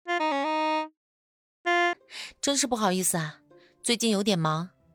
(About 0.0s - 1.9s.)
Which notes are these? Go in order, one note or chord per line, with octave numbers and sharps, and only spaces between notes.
F4
D#4
C#4
D#4
F4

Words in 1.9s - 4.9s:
真是不好意思啊，最近有点忙。